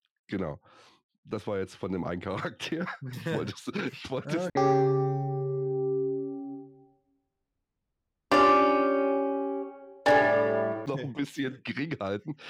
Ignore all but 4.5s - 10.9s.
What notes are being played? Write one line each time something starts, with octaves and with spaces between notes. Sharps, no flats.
C#3 C#4 G4
C#4 D4 F4 G4
A2 D3 G3 D4 G#5